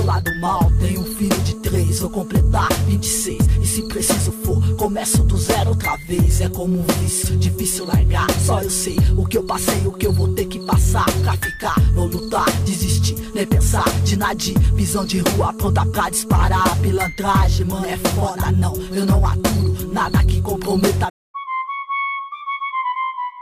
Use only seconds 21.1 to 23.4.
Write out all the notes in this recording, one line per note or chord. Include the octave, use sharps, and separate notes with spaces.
C#6
C6
C#6
C#6
D6
C#6
C#6
C6
B5
C6
B5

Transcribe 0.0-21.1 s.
lado mal. Tenho um filho de três, vou completar 26. E se preciso for, começo do zero outra vez. É como um vício, difícil largar. Só eu sei o que eu passei, o que eu vou ter que passar pra ficar. Vou lutar, desistir, nem pensar de nadir. Visão de rua pronta pra disparar. Pilantragem, mano, é foda, não. Eu não aturo nada que comprometa